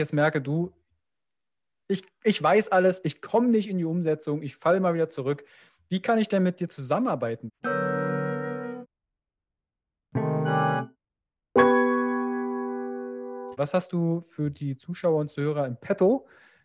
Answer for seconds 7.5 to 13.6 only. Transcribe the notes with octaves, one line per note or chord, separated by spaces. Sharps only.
D3 F#3 B3 A#4 C#5 E6 G6
C3 D#3 G#3 A3
G3 C#4 G4 G#5 F#6
B3 G4 B4 C#6 G#6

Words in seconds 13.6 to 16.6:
Was hast du für die Zuschauer und Zuhörer im Petto,